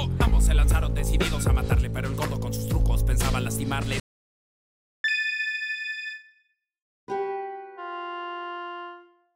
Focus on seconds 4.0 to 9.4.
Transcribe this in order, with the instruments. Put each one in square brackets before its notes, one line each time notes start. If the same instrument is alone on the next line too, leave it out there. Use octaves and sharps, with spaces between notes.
[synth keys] A6 D#7
[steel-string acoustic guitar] F#4 G4 B4
[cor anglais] F4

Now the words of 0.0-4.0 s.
Ambos se lanzaron decididos a matarle, pero el gordo con sus trucos pensaba lastimarle.